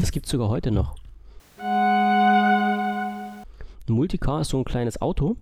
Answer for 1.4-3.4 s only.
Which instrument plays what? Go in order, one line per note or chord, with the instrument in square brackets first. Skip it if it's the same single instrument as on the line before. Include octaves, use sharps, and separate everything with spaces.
[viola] G#3 F#5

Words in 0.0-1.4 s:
Das gibt es sogar heute noch.